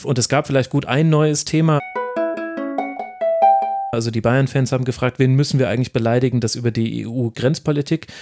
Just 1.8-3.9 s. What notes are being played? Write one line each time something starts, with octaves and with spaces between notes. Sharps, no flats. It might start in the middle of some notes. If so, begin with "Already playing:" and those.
Already playing: F#5
B4
E4
E4
C#4
F#5
F#5
E5
G5
G5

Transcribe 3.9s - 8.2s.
Also die Bayern-Fans haben gefragt, wen müssen wir eigentlich beleidigen, dass über die EU-Grenzpolitik